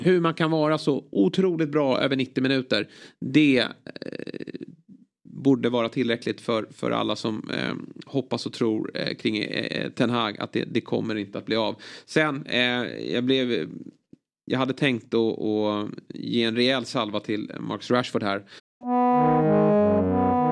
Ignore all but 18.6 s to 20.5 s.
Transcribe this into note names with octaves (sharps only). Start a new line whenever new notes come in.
B3
D#3
G#3
F#2
B3
D#3